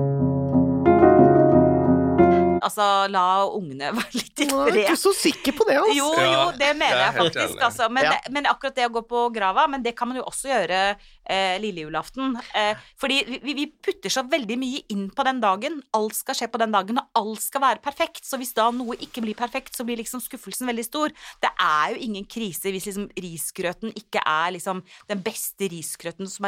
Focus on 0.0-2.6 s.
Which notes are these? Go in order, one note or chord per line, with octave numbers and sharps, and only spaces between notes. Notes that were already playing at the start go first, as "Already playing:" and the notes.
Already playing: C#3
F2
F2
G#3 F4
F4
D#4 F#4
C#3 F4
D#4
F2 D#4
F2
F#3 F4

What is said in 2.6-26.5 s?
Altså la ungene være litt i fred. Jeg er ikke så sikker på det, altså. Jo, jo, det mener jeg faktisk. Altså. Men, Ja. men akkurat det å gå på grava, men det kan man jo også gjøre eh, lille julaften. Eh, fordi vi, vi putter så veldig mye inn på den dagen. Alt skal skje på den dagen, og alt skal være perfekt. Så hvis da noe ikke blir perfekt, så blir liksom skuffelsen veldig stor. Det er jo ingen krise hvis liksom risgrøten ikke er liksom den beste risgrøten som